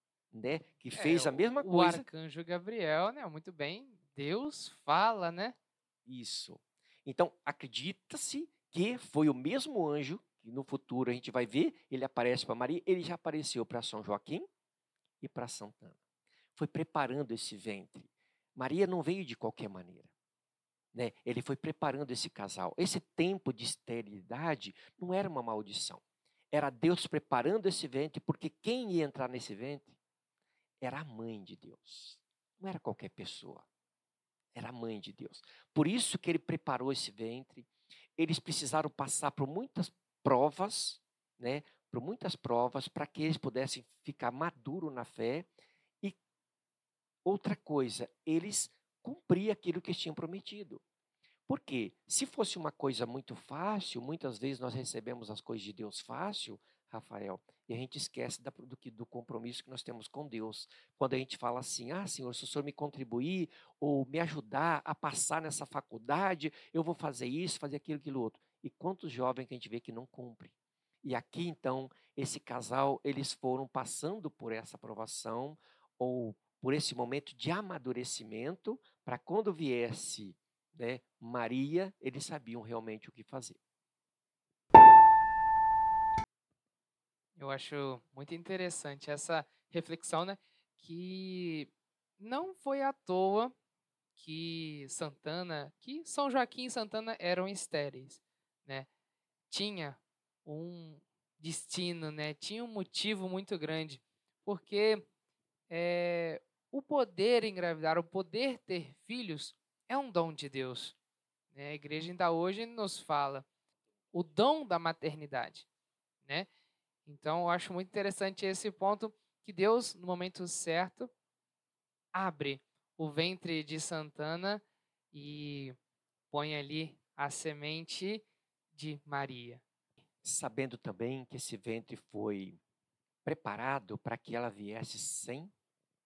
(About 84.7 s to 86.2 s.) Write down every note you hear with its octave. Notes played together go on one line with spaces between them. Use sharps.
A5